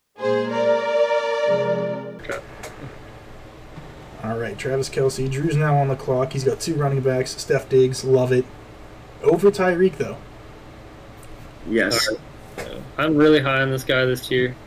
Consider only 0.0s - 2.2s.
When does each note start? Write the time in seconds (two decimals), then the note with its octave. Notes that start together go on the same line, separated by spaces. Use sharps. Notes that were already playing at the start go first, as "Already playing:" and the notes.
0.20 A#2 G#3 G#4 C5
0.51 A#4 D5
1.48 C3 F3 G#3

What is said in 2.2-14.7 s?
for all right, Travis Kelce. Drew's now on the clock. He's got two running backs. Steph Diggs, love it. Over Tyreek, though. Yes. I'm really high on this guy this year.